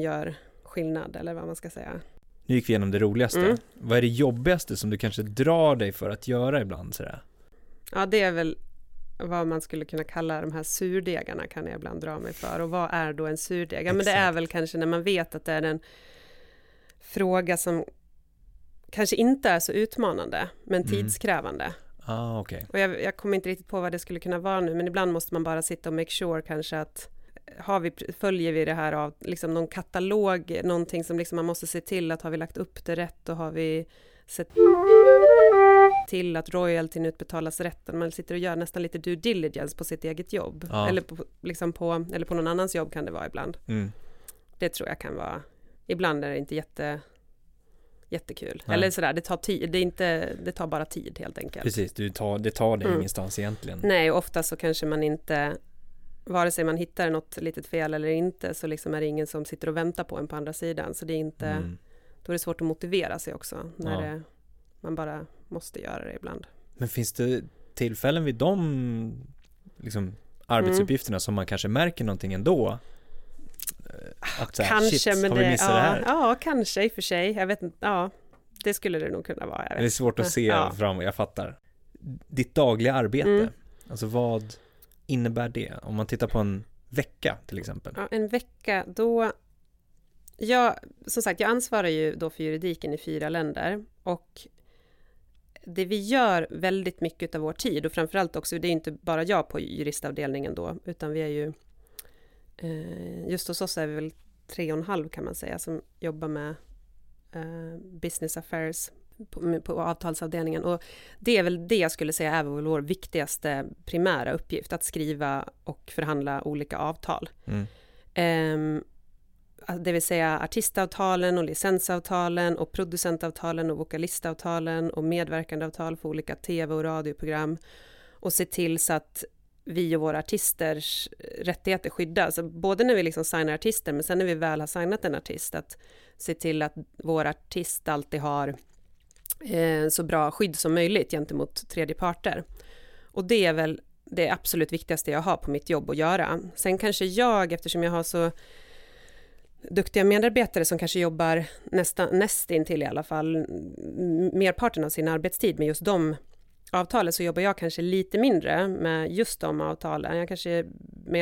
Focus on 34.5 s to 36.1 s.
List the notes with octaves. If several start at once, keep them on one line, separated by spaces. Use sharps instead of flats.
F4 A4
G4
F4
G4
A4
C5
D5
A#4
A4 D#5
G4 G5
G5
G5